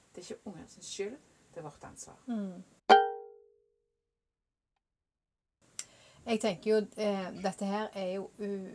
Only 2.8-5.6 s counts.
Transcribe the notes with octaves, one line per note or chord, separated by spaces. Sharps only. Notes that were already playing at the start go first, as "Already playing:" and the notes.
G#4 A#4 G5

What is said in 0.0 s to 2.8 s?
Det er ikke ungene sin skyld, det er vårt ansvar.